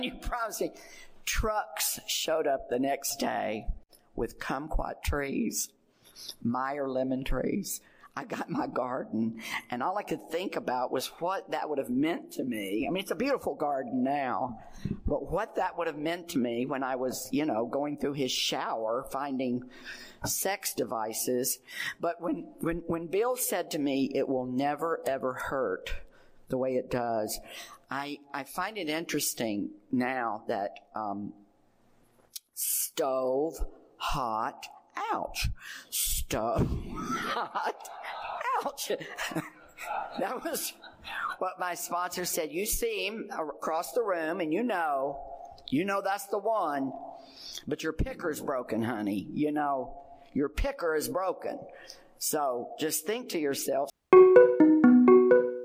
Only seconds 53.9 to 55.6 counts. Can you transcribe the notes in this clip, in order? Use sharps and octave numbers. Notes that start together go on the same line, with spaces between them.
F#4
B4
D#4
B3
F#4
B4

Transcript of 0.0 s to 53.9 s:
you promised me trucks showed up the next day with kumquat trees, Meyer lemon trees. I got my garden and all I could think about was what that would have meant to me. I mean, it's a beautiful garden now, but what that would have meant to me when I was, you know, going through his shower, finding sex devices. But when, when, when Bill said to me, it will never ever hurt the way it does. I, I find it interesting now that um, stove, hot, ouch. Stove, hot, ouch. that was what my sponsor said. You see him across the room and you know, you know that's the one, but your picker's broken, honey. You know, your picker is broken. So just think to yourself,